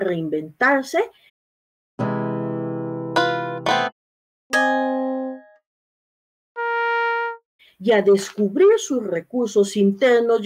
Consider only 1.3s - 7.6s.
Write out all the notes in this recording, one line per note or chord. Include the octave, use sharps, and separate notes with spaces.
C3 E3 G#3
F4 B4
A3 B3 C4
C4 D#5 G#5
A#4